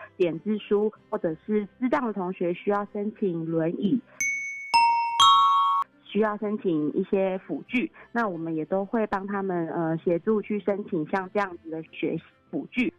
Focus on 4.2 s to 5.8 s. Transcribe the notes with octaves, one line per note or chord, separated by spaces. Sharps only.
C#7
A#5
C#6 E6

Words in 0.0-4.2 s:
点字书，或者是智障的同学需要申请轮椅、